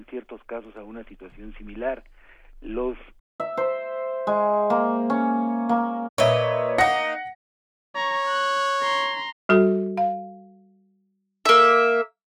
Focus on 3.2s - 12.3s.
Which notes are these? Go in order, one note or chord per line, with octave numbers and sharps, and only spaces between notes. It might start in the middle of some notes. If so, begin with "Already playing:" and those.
E5
C5
G#3
A#3
C#4
A#3
A#2 B4 C#5 D#5 E5
A#3 D#4 F#5 A#6 C#7
C#5 A#5 C#6
F#6
A#5 C6
G3 F#4 A4
F5
A#3 E5